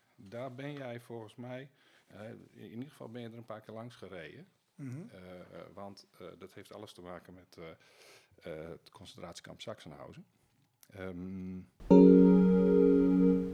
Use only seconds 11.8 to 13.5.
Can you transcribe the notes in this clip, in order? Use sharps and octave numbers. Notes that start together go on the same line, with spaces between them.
F#3 C#4 G#4 A#4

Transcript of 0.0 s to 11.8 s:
daar ben jij volgens mij, eh, in ieder geval ben je er een paar keer langs gereden. Eh, eh, want eh, dat heeft alles te maken met eh, eh, het concentratiekamp Sachsenhausen. Ehm,